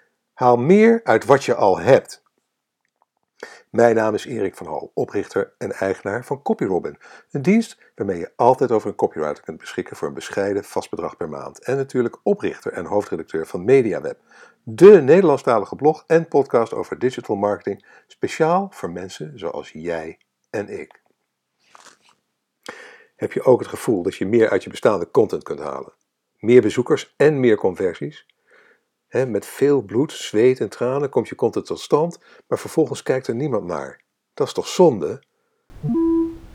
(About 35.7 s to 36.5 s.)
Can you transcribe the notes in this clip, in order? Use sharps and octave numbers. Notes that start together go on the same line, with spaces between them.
D3
A#3
E4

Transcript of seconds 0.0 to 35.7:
Haal meer uit wat je al hebt. Mijn naam is Erik van Hal, oprichter en eigenaar van CopyRobin, een dienst waarmee je altijd over een copywriter kunt beschikken voor een bescheiden vast bedrag per maand. En natuurlijk oprichter en hoofdredacteur van MediaWeb, de Nederlandstalige blog en podcast over digital marketing, speciaal voor mensen zoals jij en ik. Heb je ook het gevoel dat je meer uit je bestaande content kunt halen? Meer bezoekers en meer conversies? Met veel bloed, zweet en tranen komt je content tot stand, maar vervolgens kijkt er niemand naar. Dat is toch zonde?